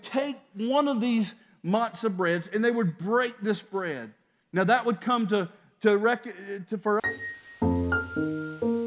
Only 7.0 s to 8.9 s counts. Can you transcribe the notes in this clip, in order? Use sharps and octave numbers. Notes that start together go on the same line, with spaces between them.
A#6
F2
F6
D#3
A#3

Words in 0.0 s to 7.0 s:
take one of these matzah breads and they would break this bread. Now, that would come to to, rec- to, for